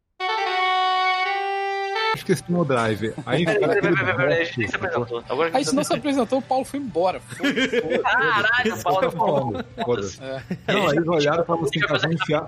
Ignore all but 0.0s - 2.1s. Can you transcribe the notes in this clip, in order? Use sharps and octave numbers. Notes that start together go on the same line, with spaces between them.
F#4
A4
G4
F#4
G4
A4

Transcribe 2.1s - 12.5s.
esqueci meu drive. Aí Peraí, peraí, peraí, peraí, peraí, a gente nem se apresentou. Agora Aí se não se apresentou, o Paulo foi embora. Caralho, Paulo. Foda, foda-se. É. Não, aí eles olharam e falaram assim, cara, fazer vamos enfiar.